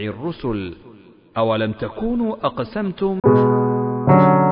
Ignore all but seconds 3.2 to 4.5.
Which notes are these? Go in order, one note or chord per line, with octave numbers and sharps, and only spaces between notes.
B2 G#3 B3
D3 F#3 C#4